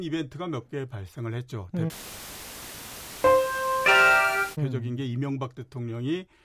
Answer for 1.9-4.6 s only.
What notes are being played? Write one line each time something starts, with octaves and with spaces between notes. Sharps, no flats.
C5
G4 D5 E5 A#5 F6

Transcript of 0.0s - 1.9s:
이벤트가 몇개 발생을 했죠. 음.